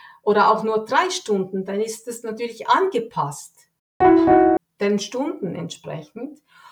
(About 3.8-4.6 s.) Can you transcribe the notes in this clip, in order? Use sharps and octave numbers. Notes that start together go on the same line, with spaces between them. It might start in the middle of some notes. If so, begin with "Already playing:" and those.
F#4
E4
D#4 F#4